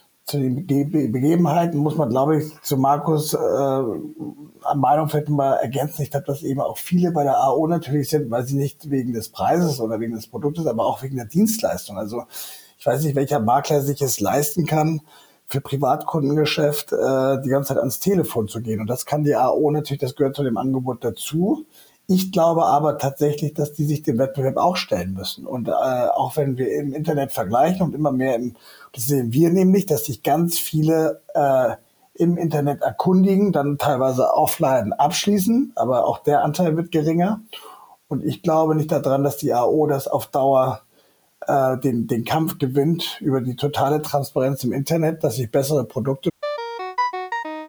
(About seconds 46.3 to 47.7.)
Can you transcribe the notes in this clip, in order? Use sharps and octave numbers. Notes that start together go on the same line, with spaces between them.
D5
A#4
F#4
B5
F#4
A#5
D#4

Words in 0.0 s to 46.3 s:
zu den Begebenheiten muss man, glaube ich, zu Markus äh, an Meinung vielleicht mal ergänzen. Ich glaube, dass eben auch viele bei der AO natürlich sind, weil sie nicht wegen des Preises oder wegen des Produktes, aber auch wegen der Dienstleistung. Also ich weiß nicht, welcher Makler sich es leisten kann, für Privatkundengeschäft äh, die ganze Zeit ans Telefon zu gehen. Und das kann die AO natürlich, das gehört zu dem Angebot dazu. Ich glaube aber tatsächlich, dass die sich dem Wettbewerb auch stellen müssen. Und äh, auch wenn wir im Internet vergleichen und immer mehr im, das sehen wir nämlich, dass sich ganz viele äh, im Internet erkundigen, dann teilweise offline abschließen, aber auch der Anteil wird geringer. Und ich glaube nicht daran, dass die AO das auf Dauer äh, den, den Kampf gewinnt über die totale Transparenz im Internet, dass ich bessere Produkte